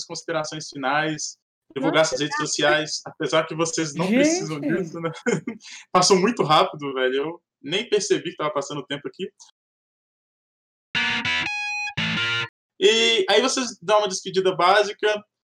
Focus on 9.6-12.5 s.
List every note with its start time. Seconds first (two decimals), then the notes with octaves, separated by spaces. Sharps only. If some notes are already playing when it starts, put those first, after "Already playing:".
10.95 A#3 B3
11.25 B3 E4
11.46 G#5
11.98 E3 A3
12.17 F4 A#4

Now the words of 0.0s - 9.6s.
as considerações finais, divulgasse as redes sociais, apesar que vocês não Gente. precisam disso, né? Passou muito rápido, velho. Eu nem percebi que tava passando o tempo aqui.